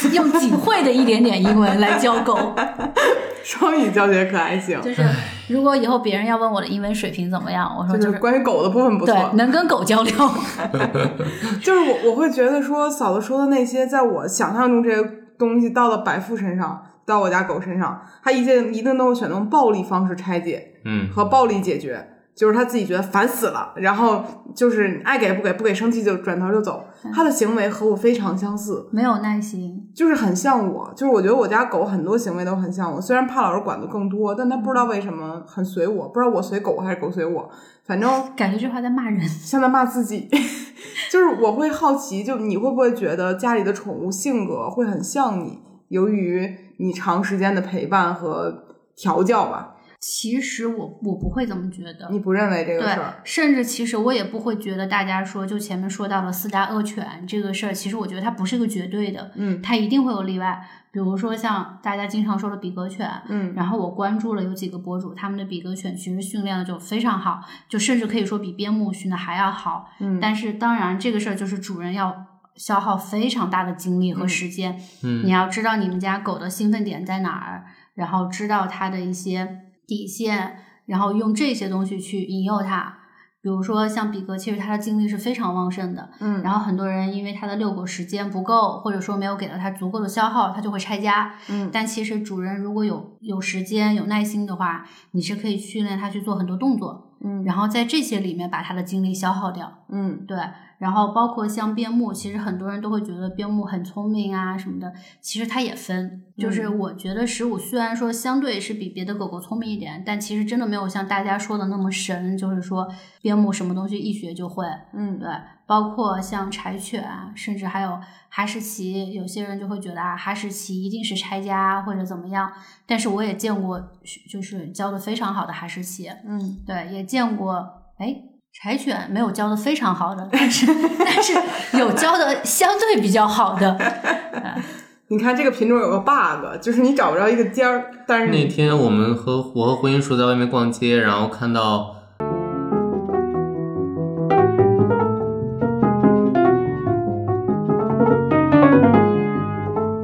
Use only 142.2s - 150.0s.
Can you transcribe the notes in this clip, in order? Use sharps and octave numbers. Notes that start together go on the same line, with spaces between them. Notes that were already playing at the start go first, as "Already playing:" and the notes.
Already playing: D2 A3 A4
F3
C#3
E2 G#3 G#4
E2 G3 G4
G4
E2 F#4
E3 F#4
E3
F#2
E3
E3
G4
A2 F#4
A#1 G3 G4
A#1 G#3 G#4
A#4
A2 A3 A4
D#2 A3 A4
F1
F1 A#3 A#4
F1 G#3 G#4
C3 G#3 G#4
C3
F4
E1 F#4
D2
A#1 F4
G#2
A#1 F#4
D#3 G#3 G#4
F#1 G#3 G#4
A3 A4
F#1 A3 A4
A#3 A#4
A4
F#1 A#3 A#4
F#1 D#4 D#5
D3 D4 D5
C#4 C#5
G#1 B3 B4
A#3 A#4
F3 G#3 G#4
D3
G#1
G2
G#4
G#1 A3 A4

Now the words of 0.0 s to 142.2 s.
用仅会的一点点英文来教狗。双语教学可还行？就是如果以后别人要问我的英文水平怎么样，我说就是关于狗的部分不错，对，能跟狗交流。就是我我会觉得说，嫂子说的那些，在我想象中这些东西到了白富身上，到我家狗身上，它一定一定都会选择用暴力方式拆解，嗯，和暴力解决。就是它自己觉得烦死了，然后就是爱给不给，不给生气就转头就走。它的行为和我非常相似，没有耐心，就是很像我。就是我觉得我家狗很多行为都很像我，虽然怕老师管的更多，但它不知道为什么很随我，不知道我随狗还是狗随我，反正 感觉这话在骂人，像在骂自己。就是我会好奇，就你会不会觉得家里的宠物性格会很像你？由于你长时间的陪伴和调教吧。其实我我不会这么觉得，你不认为这个事儿？甚至其实我也不会觉得大家说就前面说到了四大恶犬这个事儿，其实我觉得它不是个绝对的，嗯，它一定会有例外。比如说像大家经常说的比格犬，嗯，然后我关注了有几个博主，他们的比格犬其实训练的就非常好，就甚至可以说比边牧训的还要好。嗯，但是当然这个事儿就是主人要消耗非常大的精力和时间，嗯，你要知道你们家狗的兴奋点在哪儿，然后知道它的一些底线。然后用这些东西去引诱它，比如说像比格，其实它的精力是非常旺盛的，嗯，然后很多人因为它的遛狗时间不够，或者说没有给到它足够的消耗，它就会拆家，嗯，但其实主人如果有有时间有耐心的话，你是可以训练它去做很多动作，嗯，然后在这些里面把它的精力消耗掉，嗯，对。然后包括像边牧，其实很多人都会觉得边牧很聪明啊什么的，其实它也分。就是我觉得十五虽然说相对是比别的狗狗聪明一点，但其实真的没有像大家说的那么神。就是说边牧什么东西一学就会，嗯，对。包括像柴犬，甚至还有哈士奇，有些人就会觉得啊，哈士奇一定是拆家或者怎么样。但是我也见过，就是教的非常好的哈士奇，嗯，对，也见过，哎。柴犬没有教的非常好的， 但是但是有教的相对比较好的。你看这个品种有个 bug，就是你找不着一个尖儿。但是那天我们和我和婚姻叔在外面逛街，然后看到